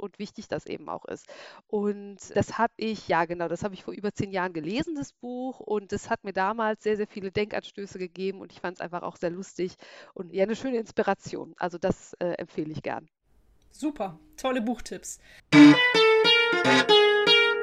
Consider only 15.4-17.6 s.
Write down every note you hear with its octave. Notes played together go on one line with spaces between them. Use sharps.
C#3
B4
A4
A#4
F4
B2
G#4
A#4